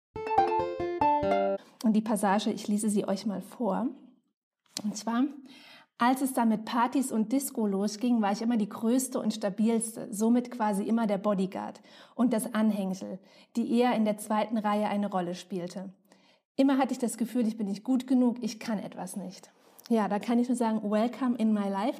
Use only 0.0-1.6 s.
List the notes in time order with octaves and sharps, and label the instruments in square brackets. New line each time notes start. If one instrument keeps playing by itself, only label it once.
[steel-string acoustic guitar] A4
[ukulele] A5
[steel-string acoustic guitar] F4 [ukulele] G5
[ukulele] A5
[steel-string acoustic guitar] C5
F4
[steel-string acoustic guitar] D4 [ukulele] A5
[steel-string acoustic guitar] G3
[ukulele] F5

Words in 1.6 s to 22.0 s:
Und die Passage, ich lese sie euch mal vor. Und zwar, als es dann mit Partys und Disco losging, war ich immer die größte und stabilste, somit quasi immer der Bodyguard und das Anhängsel, die eher in der zweiten Reihe eine Rolle spielte. Immer hatte ich das Gefühl, ich bin nicht gut genug, ich kann etwas nicht. Ja, da kann ich nur sagen, welcome in my life.